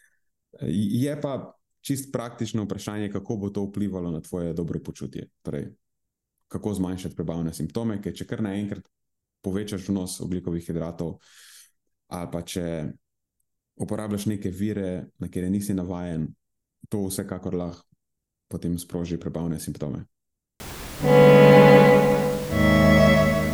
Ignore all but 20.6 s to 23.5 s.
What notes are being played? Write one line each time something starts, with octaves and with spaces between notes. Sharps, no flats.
D3 G3 G#3 B3 C#4
D#2 G#2 C#5 E5